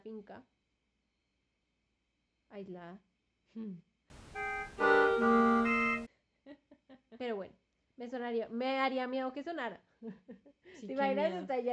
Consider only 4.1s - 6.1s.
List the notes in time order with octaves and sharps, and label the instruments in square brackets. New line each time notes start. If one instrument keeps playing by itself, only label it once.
[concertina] G#4 G5
[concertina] G#3 D4 B4 [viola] G4 A#4
[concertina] G#3 G4 [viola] A#3
[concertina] D#5 C6 E6